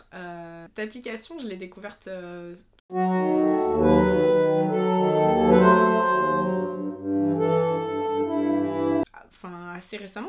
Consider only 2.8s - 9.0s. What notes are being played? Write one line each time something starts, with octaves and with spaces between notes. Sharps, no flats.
F#3 F#4
D#3
A3
D#2
F#3 B4
D#3
D#3
F#3
F#3 A4
D#3
D#2
F#3
B4
A3 C5
F#3
D#2
F#3
G2
G2
G2
E3
E3 A4
G2
G2
G2
G2 E4
E3
G2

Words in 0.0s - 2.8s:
Euh, cette application, je l'ai découverte euh,